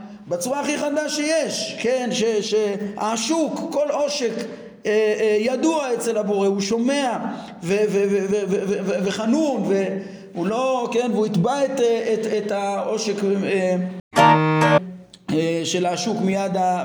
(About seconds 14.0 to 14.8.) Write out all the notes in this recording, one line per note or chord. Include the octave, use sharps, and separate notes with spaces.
D#3 A#3 D4 F4 A#4
A#3 D4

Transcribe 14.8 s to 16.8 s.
של השוק מיד,